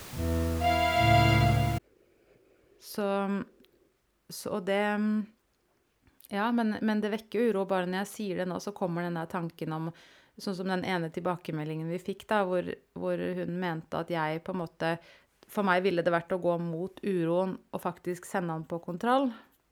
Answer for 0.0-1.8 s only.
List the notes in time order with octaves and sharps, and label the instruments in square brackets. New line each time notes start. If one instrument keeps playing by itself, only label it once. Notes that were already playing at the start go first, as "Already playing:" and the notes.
[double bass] E2
[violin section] E4 F5
[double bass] C#2 A2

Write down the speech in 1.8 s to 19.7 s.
Så, så det Ja, men, men det vekker uro. Bare når jeg sier det nå, så kommer den der tanken om Sånn som den ene tilbakemeldingen vi fikk, da, hvor, hvor hun mente at jeg på en måte For meg ville det vært å gå mot uroen og faktisk sende han på kontroll.